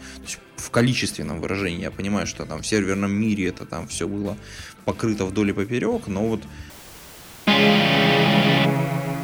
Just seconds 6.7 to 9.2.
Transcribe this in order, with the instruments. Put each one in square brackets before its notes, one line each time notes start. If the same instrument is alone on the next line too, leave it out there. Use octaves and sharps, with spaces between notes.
[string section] C#3 E3 [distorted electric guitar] G3 F4 [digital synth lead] G#3